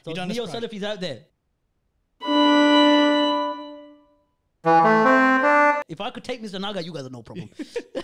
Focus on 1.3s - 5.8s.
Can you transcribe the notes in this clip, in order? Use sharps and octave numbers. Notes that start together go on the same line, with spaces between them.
D4 B5
E3
A3
C4
D4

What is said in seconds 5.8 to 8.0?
If I could take Mr. Naga, you guys are no problem.